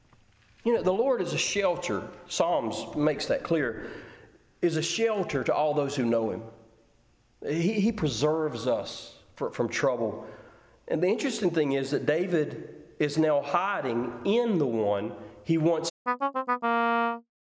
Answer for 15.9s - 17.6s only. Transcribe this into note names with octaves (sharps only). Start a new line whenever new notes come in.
B3
C#4
C4
B3
A#3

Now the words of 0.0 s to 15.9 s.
You know, the Lord is a shelter. Psalms makes that clear. Is a shelter to all those who know him. He, he preserves us for, from trouble. And the interesting thing is that David is now hiding in the one he once